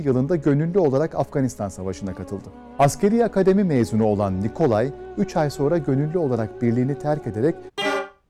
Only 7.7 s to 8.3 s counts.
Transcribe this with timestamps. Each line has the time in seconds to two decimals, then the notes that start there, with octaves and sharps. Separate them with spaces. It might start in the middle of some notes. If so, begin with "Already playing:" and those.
7.78 G4
7.81 G3
7.85 C#4